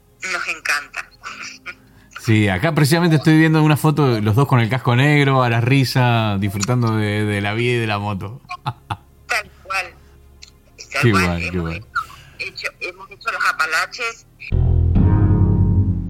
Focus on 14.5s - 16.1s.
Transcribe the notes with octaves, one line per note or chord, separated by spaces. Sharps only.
E1
F#1 F2 G#2